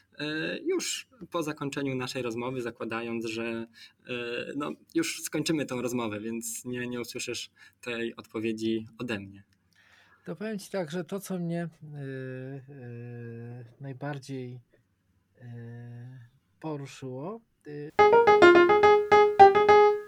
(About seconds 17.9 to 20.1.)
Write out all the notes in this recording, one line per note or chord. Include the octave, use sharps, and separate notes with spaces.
G#4
A#4
G#4
F4
F4
G#4
G#4
G#4
G4
G#4
G#4